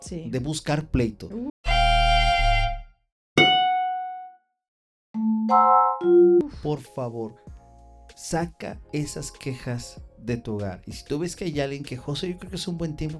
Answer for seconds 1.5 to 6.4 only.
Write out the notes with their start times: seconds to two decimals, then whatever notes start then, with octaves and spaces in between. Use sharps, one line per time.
1.66 D#1 F5 G5
2.38 D1
3.38 F#5
5.14 A3
5.49 C5 F#5 G#5 A#5 C6 E6
6.01 F#3 F4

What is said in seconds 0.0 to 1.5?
De buscar pleito.